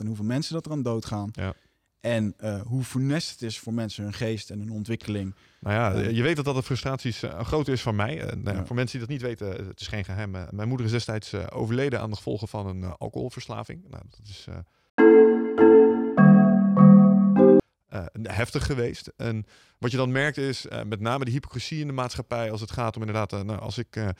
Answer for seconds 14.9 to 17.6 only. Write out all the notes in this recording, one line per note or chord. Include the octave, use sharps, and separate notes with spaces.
A#3 C#4 E4 A4
A#3 C#4 E4 A4
D#3 G3 A#3
D#3 G3 A#3
B3 D#4 G4 C5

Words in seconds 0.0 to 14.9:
En hoeveel mensen dat er aan doodgaan. Ja. En eh, hoe funest het is voor mensen hun geest en hun ontwikkeling. Nou ja, je weet dat dat de frustraties eh, grote is van mij. Eh, nou ja. Voor mensen die dat niet weten, het is geen geheim. eh, mijn moeder is destijds overleden aan de gevolgen van een alcoholverslaving. Nou, dat is